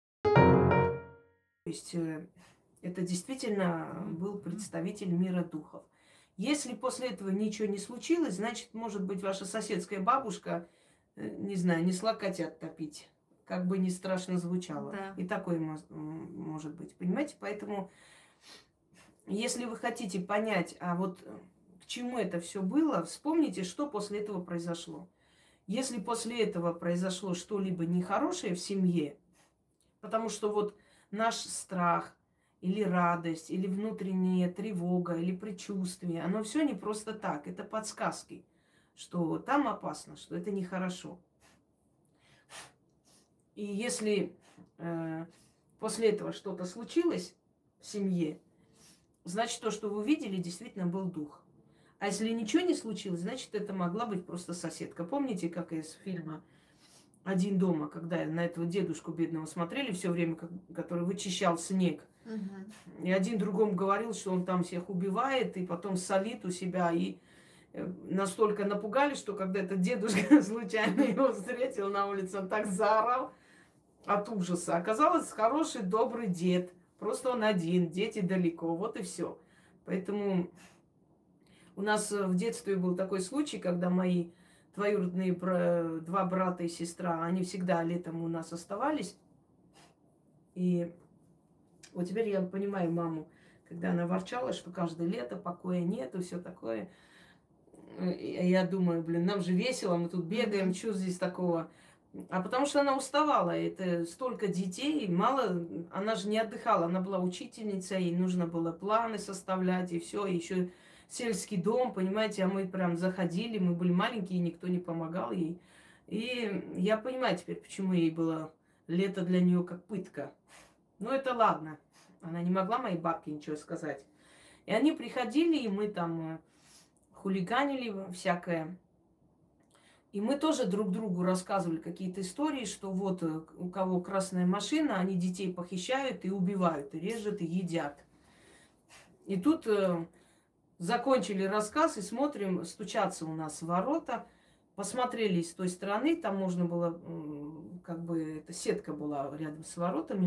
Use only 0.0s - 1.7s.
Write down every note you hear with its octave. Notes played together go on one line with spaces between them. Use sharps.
G#4
F#1 F2 C3 F#3 A#4
G#4
A#4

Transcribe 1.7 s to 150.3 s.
есть это действительно был представитель мира духов. Если после этого ничего не случилось, значит, может быть, ваша соседская бабушка– Э, не знаю, несла котят топить. Как бы не страшно звучало. Да. И такое может быть. Понимаете? Поэтому, если вы хотите понять, а вот э, к чему это все было, вспомните, что после этого произошло. Если после этого произошло что-либо нехорошее в семье, потому что вот наш страх или радость, или внутренняя тревога, или предчувствие, оно все не просто так, это подсказки– что там опасно, что это нехорошо. И если э, после этого что-то случилось в семье, значит, то, что вы видели, действительно был дух. А если ничего не случилось, значит, это могла быть просто соседка. Помните, как из фильма «Один дома», когда на этого дедушку бедного смотрели все время, который вычищал снег. Угу. И один другому говорил, что он там всех убивает, и потом солит у себя, и Э, настолько напугали, что когда этот дедушка случайно его встретил на улице, он так заорал от ужаса. Оказалось, хороший, добрый дед. Просто он один, дети далеко, вот и все. Поэтому у нас в детстве был такой случай, когда мои двоюродные два брата и сестра, они всегда летом у нас оставались. И вот теперь я понимаю маму, когда она ворчала, что каждое лето покоя нет и все такое. Я думаю, блин, нам же весело, мы тут бегаем, что здесь такого? А потому что она уставала, это столько детей, мало, она же не отдыхала, она была учительница, ей нужно было планы составлять и все, еще сельский дом, понимаете, а мы прям заходили, мы были маленькие, никто не помогал ей. И я понимаю теперь, почему ей было лето для нее как пытка. Ну это ладно, она не могла моей бабке ничего сказать. И они приходили, и мы там хулиганили всякое. И мы тоже друг другу рассказывали какие-то истории, что вот э, у кого красная машина, они детей похищают и убивают, и режут, и едят. И тут э, закончили рассказ и смотрим, стучаться у нас ворота. Посмотрели с той стороны, там можно было, как бы, эта сетка была рядом с воротами,